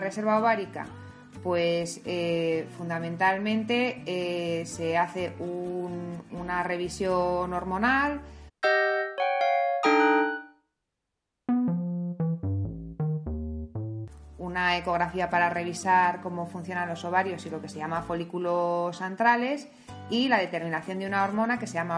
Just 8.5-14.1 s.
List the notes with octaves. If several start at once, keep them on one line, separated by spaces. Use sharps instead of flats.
G4 D#5 F#5 E6 G6 A#6
C#5 F#5 G5
C#5 F5
D4 D#4 A4 G5 A#5 D#6
F#6
B3
F3
E3
G2
A1
D#3
D#2
A2